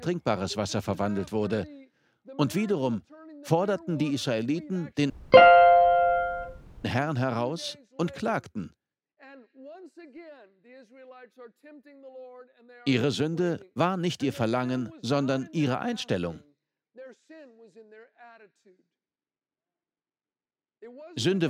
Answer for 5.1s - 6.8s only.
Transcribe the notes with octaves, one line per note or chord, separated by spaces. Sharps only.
C5 F5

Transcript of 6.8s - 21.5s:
Herrn heraus und klagten. Ihre Sünde war nicht ihr Verlangen, sondern ihre Einstellung. Sünde